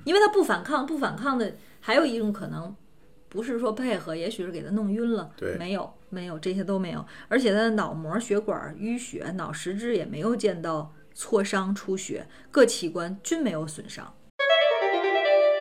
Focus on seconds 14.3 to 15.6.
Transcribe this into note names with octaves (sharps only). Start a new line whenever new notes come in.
C#5
E5
D5
A#4
G4
F4
G4
E5
D5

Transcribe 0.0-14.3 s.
因为他不反抗，不反抗的还有一种可能，不是说配合，也许是给他弄晕了，对。没有没有这些都没有，而且他的脑膜、血管淤血、脑实质也没有见到挫伤、出血，各器官均没有损伤，